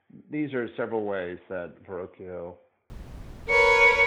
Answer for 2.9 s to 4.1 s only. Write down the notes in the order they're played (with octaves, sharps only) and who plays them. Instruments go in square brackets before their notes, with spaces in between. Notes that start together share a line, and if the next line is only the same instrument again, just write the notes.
[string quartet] A#4 B4 C#5 [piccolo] C#7